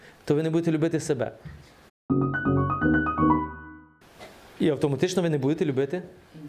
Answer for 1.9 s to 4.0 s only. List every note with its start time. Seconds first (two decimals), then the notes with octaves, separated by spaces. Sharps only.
2.10 F#1 F#2 C#3 F#3 D#6
2.21 D#6
2.34 F#6
2.45 F#1 F#2 C#3 F#3 D#6
2.57 C#6
2.70 D#6
2.81 D#2 D#3 B3 F#6
2.94 F#6
3.06 D#6
3.18 D#2 D#3 B3 C#6
3.30 B5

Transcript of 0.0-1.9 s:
то ви не будете любити себе.